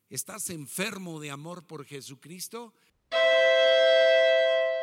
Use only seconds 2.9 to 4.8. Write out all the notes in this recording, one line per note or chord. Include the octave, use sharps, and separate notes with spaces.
C5 E5